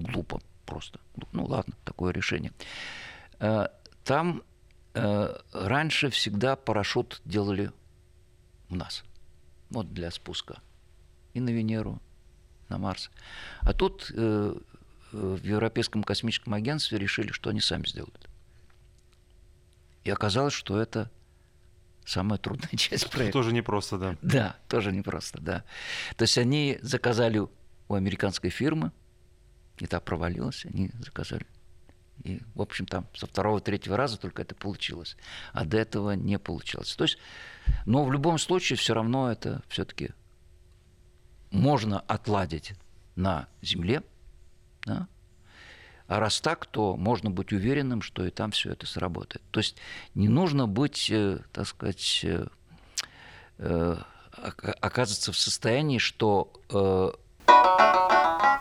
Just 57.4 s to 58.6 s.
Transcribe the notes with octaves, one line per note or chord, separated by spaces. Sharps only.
D4 F#4 B4 D#5
F#3
A3 D4 F#4
F#3
A3 D4 F#4
E3
G#3 C#4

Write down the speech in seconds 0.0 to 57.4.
глупо просто. Ну ладно, такое решение. Э, там э, раньше всегда парашют делали у нас. Вот для спуска. И на Венеру, на Марс. А тут э, в Европейском космическом агентстве решили, что они сами сделают. И оказалось, что это самая трудная часть проекта. Тоже непросто, да. Да, тоже непросто, да. То есть они заказали у американской фирмы, и та провалилась, они заказали. И, в общем, там со второго, третьего раза только это получилось. А до этого не получилось. То есть, но в любом случае все равно это все-таки можно отладить на Земле, да? А раз так, то можно быть уверенным, что и там все это сработает. То есть не нужно быть, э, так сказать, э, э, оказываться в состоянии, что